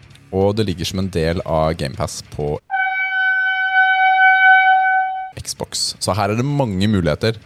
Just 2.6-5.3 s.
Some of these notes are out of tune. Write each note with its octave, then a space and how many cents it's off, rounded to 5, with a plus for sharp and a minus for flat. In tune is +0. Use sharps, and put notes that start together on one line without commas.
F#5 +40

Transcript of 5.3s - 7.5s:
Xbox. Så her er det mange muligheter